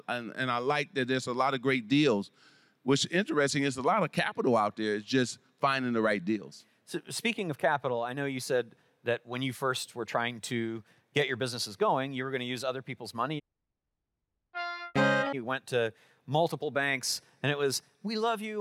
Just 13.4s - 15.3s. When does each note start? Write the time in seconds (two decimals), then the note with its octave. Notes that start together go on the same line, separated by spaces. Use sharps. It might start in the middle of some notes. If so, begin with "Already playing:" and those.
14.55 F4 F5
14.96 C#3 G#3 C#4 C5 D#5 A#5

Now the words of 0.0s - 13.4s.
and, and I like that there's a lot of great deals. What's interesting is a lot of capital out there. It's just finding the right deals. So speaking of capital, I know you said that when you first were trying to get your businesses going, you were going to use other people's money.